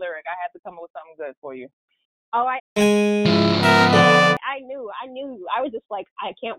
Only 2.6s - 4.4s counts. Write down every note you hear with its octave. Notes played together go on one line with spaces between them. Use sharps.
G#3 G#5
G#2 F3 E4
B3 A#4 E5
F2 D3 D5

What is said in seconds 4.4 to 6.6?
I knew. I knew. I was just like, I can't